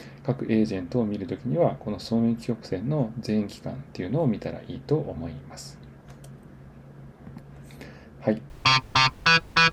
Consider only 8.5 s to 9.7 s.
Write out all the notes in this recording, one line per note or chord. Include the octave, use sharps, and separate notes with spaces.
C3
C3
E3
E3